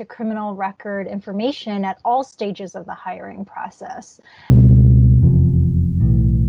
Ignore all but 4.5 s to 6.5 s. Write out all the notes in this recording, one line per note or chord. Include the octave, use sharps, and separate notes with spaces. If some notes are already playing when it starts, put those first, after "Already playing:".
Already playing: C#2 B2 G3 C4
F1 E2 C3 F3
B1 A2 E3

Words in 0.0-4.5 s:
criminal record information at all stages of the hiring process.